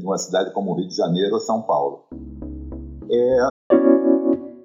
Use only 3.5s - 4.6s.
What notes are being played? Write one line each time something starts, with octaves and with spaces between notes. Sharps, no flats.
B3 C#4 E4 F#4 C#5 D5